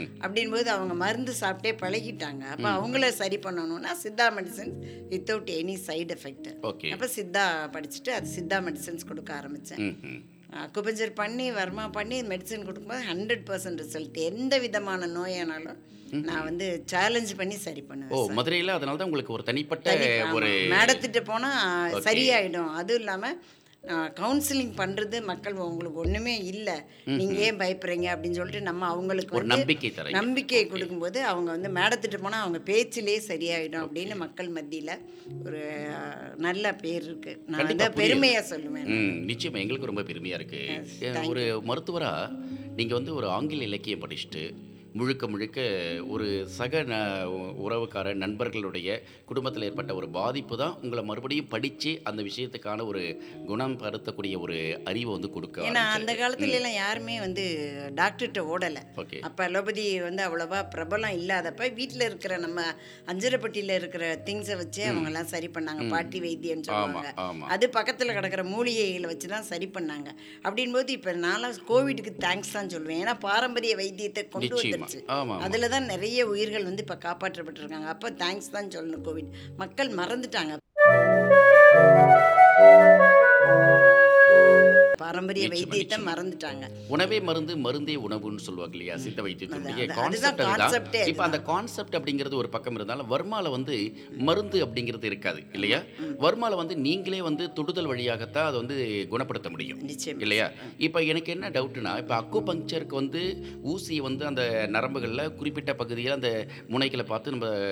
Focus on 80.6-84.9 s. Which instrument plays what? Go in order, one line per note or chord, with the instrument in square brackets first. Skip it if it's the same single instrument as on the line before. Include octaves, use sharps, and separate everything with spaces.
[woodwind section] D5
E2 B2 F#3 E5
D5
C#5
D5
F#2 C#3 E3 E5
F#5
F#5
E5
F#5
G2 F#3 E5
D5
C#5
B4
E2 C#3 E3 C#5
F#2 C#3 F#3